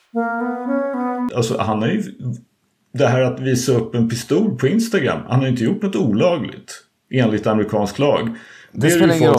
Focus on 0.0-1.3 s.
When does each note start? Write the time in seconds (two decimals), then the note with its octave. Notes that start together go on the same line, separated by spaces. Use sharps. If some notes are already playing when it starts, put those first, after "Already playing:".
0.14 A#3
0.40 B3
0.67 C#4
0.94 B3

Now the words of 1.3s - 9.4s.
Alltså han har ju det här att visa upp en pistol på Instagram. Han har ju inte gjort något olagligt. Enligt amerikansk lag. Det ju spelar ingen roll.